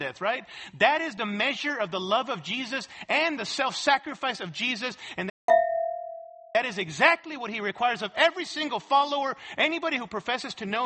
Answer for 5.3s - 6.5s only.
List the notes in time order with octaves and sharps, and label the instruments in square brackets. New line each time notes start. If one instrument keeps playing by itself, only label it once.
[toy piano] E5 F5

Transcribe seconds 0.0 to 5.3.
death, right? That is the measure of the love of Jesus and the self-sacrifice of Jesus, and